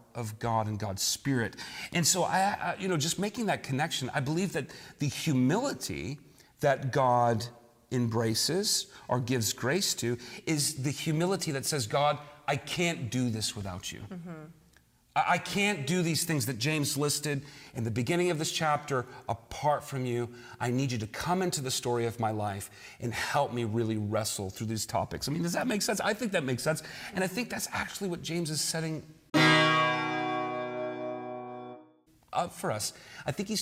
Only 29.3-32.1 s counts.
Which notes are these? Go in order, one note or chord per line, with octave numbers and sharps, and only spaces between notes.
B2 D#3 D#4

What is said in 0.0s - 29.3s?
of God and God's Spirit. And so I, I you know, just making that connection, I believe that the humility that God embraces or gives grace to is the humility that says, God, I can't do this without you. Mm-hmm. I I can't do these things that James listed in the beginning of this chapter apart from you. I need you to come into the story of my life and help me really wrestle through these topics. I mean, does that make sense? I think that makes sense. And I think that's actually what James is setting